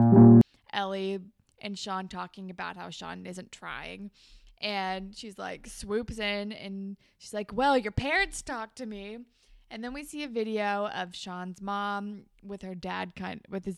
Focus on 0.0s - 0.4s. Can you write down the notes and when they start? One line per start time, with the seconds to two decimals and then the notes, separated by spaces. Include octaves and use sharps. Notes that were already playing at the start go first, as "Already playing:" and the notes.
Already playing: A#2
0.12 A#2 G3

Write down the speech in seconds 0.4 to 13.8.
Ellie and Sean talking about how Sean isn't trying." And she's like, swoops in and she's like, Well, your parents talked to me. And then we see a video of Sean's mom with her dad kind with his